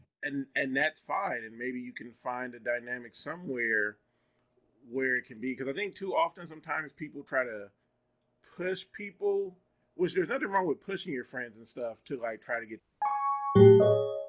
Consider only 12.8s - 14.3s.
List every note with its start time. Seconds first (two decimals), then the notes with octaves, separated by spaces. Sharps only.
13.02 G#5 C#6
13.55 A2 F#3 G4
13.80 G#4 C#5 D#5